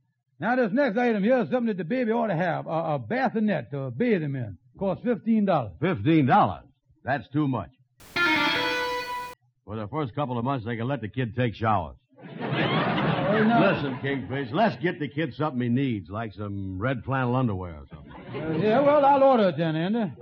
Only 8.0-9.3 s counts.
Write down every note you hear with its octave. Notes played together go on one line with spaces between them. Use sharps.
F4
D#4
D4
E4
B4